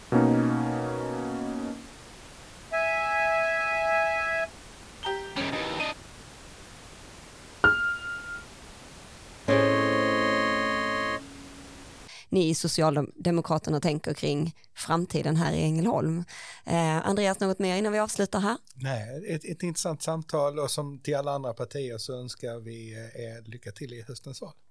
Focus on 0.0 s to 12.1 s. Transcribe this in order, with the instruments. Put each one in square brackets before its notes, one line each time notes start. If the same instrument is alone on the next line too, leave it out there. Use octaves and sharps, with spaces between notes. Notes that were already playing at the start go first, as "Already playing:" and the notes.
[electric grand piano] B2 A#3 C#4 D#4
[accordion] E5 G#5
[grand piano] G4 A#5 G7
[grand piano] F#1 C#4 [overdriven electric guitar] D#3 G3
[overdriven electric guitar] D#2 E3 [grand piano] D#4
[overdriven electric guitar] D4 D#5 [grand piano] D#7
[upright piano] F6
[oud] A2 C4 G#4 [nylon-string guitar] C#4 [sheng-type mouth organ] C#5 D#5 C6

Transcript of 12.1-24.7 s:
ni i Socialdemokraterna tänker kring framtiden här i Ängelholm. Eh, Andreas, något mer innan vi avslutar här? Nej, ett, ett intressant samtal och som till alla andra partier så önskar vi eh, er lycka till i höstens val.